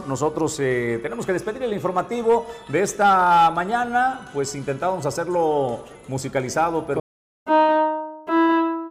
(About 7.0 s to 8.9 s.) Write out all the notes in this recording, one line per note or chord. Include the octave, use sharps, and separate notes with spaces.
D#4
E4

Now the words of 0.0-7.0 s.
Nosotros eh, tenemos que despedir el informativo de esta mañana, pues intentábamos hacerlo musicalizado, pero